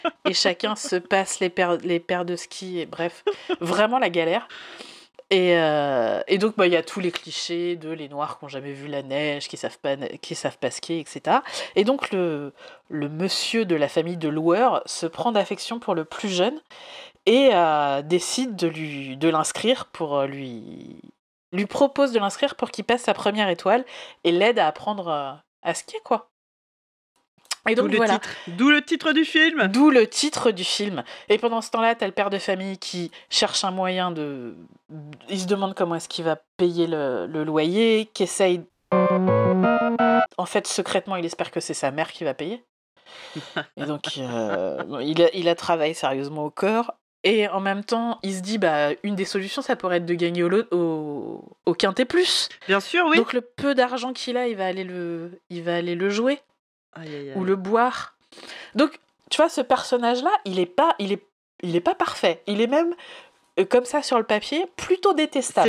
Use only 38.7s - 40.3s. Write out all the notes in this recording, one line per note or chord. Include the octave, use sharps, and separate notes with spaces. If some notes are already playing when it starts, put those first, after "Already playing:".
F#3 C5 D5
F#3
A2 B4 C#5
F#3
A#3 D#5 F5
A#3
A#3 E5 F#5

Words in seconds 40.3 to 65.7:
En fait, secrètement, il espère que c'est sa mère qui va payer. Et donc, euh, il, a, il a travaillé sérieusement au corps. Et en même temps, il se dit, bah, une des solutions, ça pourrait être de gagner au, au, au quintet plus. Bien sûr, oui. Donc le peu d'argent qu'il a, il va aller le, il va aller le jouer ou le boire. Donc, tu vois, ce personnage-là, il est pas, il est, il est pas parfait. Il est même euh, comme ça sur le papier, plutôt détestable.